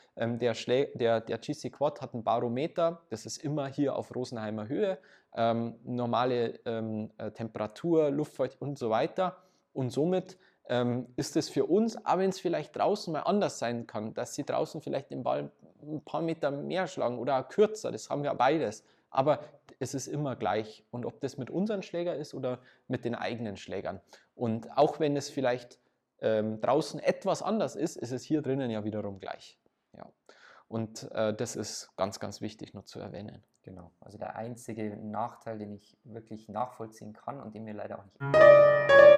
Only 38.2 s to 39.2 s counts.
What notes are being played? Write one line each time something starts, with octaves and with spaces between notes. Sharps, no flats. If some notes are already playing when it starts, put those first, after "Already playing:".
Already playing: C#3
D#5
D5
C#5
D5